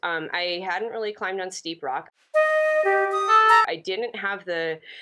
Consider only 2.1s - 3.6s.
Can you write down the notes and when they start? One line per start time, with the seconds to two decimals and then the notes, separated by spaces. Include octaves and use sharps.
2.34 D#5
2.85 G4
3.12 D#6
3.29 A4
3.49 A#5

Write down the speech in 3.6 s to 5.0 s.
I didn't have the